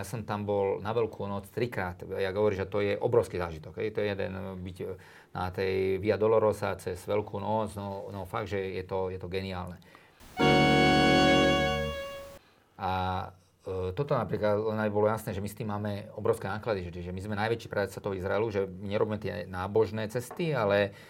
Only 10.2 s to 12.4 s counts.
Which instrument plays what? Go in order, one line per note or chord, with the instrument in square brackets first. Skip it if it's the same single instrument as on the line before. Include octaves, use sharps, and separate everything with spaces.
[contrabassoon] F#1 [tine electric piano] D2 A#4 [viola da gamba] C#5 [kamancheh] F#5